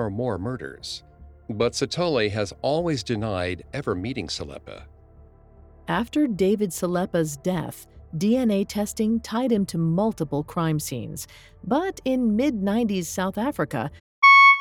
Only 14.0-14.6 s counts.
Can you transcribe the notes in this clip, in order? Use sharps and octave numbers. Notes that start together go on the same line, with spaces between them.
C#6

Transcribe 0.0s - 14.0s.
or more murders. But Sithole has always denied ever meeting Selepe. After David Selepe's death, DNA testing tied him to multiple crime scenes. But in mid 90s South Africa,